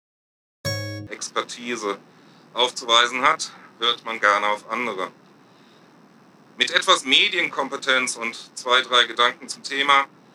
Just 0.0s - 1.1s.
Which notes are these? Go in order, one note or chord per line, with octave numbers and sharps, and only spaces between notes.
G#2 C#5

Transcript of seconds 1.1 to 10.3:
Expertise aufzuweisen hat, hört man gerne auf andere. Mit etwas Medienkompetenz und zwei, drei Gedanken zum Thema